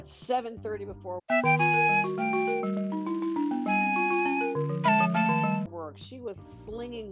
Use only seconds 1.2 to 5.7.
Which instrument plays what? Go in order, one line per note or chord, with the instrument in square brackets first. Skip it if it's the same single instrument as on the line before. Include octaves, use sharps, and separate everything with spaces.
[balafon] B3 [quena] E5
[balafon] D#3 [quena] G5
[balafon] F4 [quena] G#5
[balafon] A#4
G3
F#4
[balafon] A3 [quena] G5
[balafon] F#4
A#4
G3
G3
D#4
E4
E4
D4
B3
[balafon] G3 [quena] G#5
[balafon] C4
F4
F4
C#4
A#4
D3
F3
[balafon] G#3 [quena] A5 B5
[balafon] F3
[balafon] A3 [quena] A5
[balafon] D#3
G3